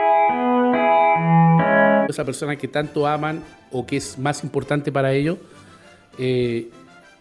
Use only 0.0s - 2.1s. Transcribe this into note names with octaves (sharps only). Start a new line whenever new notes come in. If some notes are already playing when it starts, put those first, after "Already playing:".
Already playing: E4 G#4
B3
E4 G#4
E3
G#3 C#4 E4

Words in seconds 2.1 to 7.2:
esa persona que tanto aman o que es más importante para ellos, eh,